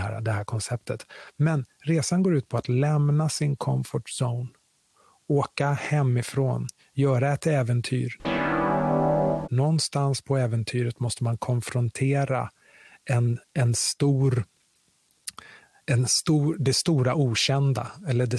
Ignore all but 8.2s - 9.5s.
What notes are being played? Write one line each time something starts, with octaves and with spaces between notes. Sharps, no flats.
D#3 G3 B3 C#4 D4 E4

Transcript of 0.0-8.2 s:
här, det här konceptet. Men resan går ut på att lämna sin comfort zone, åka hemifrån, göra ett äventyr.